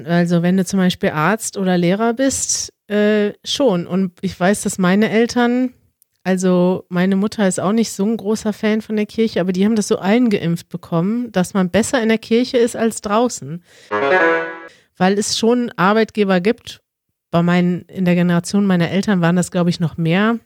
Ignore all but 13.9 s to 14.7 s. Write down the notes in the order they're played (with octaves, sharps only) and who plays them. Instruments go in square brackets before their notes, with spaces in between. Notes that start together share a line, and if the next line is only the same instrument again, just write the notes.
[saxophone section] G#2
C#3
F#3
E3